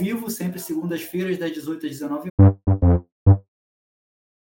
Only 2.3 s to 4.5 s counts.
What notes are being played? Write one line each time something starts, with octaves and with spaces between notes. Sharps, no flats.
G2
G2
F2
G2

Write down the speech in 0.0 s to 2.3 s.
vivo, sempre segundas-feiras, das 18 às 19